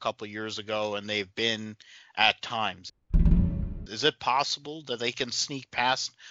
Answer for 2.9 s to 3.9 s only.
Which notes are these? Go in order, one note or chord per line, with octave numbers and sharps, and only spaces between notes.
G#3
A3
G3
A3
C#3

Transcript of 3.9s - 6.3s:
Is it possible that they can sneak past